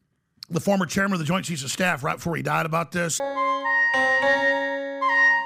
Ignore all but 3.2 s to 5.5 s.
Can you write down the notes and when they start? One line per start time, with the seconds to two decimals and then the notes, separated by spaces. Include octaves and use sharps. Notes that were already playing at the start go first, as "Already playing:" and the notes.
Already playing: C#4
3.36 C6
3.66 A#5
3.94 C4
4.22 C#4
5.01 C6
5.09 A#5